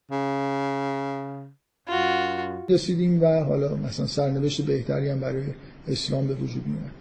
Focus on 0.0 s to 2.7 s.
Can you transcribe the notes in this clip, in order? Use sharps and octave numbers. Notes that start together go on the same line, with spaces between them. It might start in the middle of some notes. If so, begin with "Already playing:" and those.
C#3
F#2 F4 F#4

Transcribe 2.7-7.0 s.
رسیدیم و حالا مثلا سرنوشت بهتری هم برای اسلام به وجود می